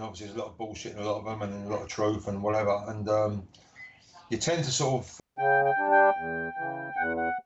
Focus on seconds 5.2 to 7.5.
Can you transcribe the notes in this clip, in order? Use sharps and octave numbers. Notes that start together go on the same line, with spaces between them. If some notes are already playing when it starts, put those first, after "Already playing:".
C#3 G5
G5
G3 D4
G5
E2
C#3 E3
E2 F#5
F#5